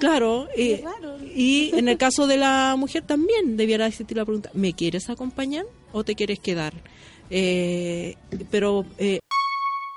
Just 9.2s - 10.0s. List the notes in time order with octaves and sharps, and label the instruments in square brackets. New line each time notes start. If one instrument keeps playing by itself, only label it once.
[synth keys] C#6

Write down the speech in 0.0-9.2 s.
Y- claro. Y, y en el caso de la mujer también debiera existir la pregunta, ¿me quieres acompañar o te quieres quedar? Eh, pero eh,